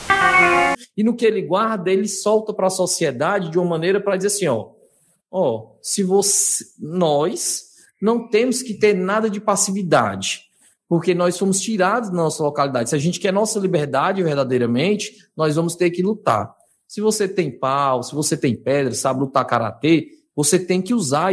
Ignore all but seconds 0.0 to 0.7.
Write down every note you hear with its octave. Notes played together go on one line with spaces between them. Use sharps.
G4
F3 F#4
F3 F#4
F4
C#4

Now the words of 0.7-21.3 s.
e no que ele guarda, ele solta para a sociedade de uma maneira para dizer assim: ó, ó, se você, nós não temos que ter nada de passividade, porque nós fomos tirados da nossa localidade. Se a gente quer nossa liberdade verdadeiramente, nós vamos ter que lutar. Se você tem pau, se você tem pedra, sabe lutar karatê, você tem que usar